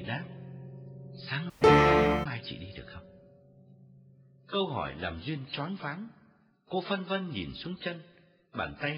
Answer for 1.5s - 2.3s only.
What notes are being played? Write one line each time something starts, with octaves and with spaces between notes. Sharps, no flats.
D2 D3 F3 A4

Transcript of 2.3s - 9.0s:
mai chị đi được không? Câu hỏi làm Duyên choáng váng. Cô phân vân nhìn xuống chân, bàn tay